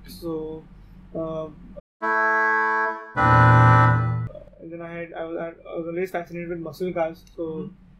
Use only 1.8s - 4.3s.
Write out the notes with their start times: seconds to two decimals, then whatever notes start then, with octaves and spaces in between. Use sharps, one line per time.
2.02 A3 E4
3.17 E2 A#2 C4 D4 B4